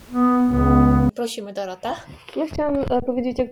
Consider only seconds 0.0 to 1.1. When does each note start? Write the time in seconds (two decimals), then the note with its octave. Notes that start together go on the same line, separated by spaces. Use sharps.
0.10 B3
0.49 C#2 B3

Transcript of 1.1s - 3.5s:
prosimy Dorota. Ja chciałam e, powiedzieć, jak